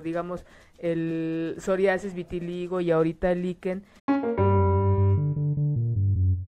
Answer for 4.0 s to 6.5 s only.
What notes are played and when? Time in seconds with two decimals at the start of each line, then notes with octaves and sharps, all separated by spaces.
4.08 C#4
4.23 A#3
4.38 G2 G3
4.58 F#2
4.77 G2
4.97 G2
5.17 D3
5.36 D3
5.57 D3
5.76 A#2
5.96 G2
6.16 F#2